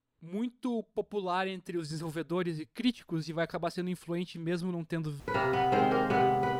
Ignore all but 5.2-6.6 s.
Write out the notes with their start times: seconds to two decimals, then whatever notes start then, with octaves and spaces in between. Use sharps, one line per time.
5.28 B4
5.34 C3 A#3 A#4
5.53 B3 B4
5.72 D#3 G#3 C4 C5
5.91 A#3 A#4
6.10 C3 B3 B4
6.43 B4